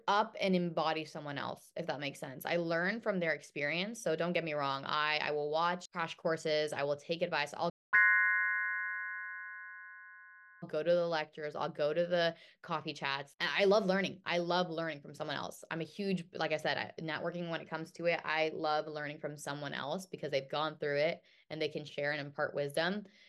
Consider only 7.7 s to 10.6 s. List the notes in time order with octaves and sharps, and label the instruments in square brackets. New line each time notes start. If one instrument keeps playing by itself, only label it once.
[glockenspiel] C6 F#6 G#6 A#6 C7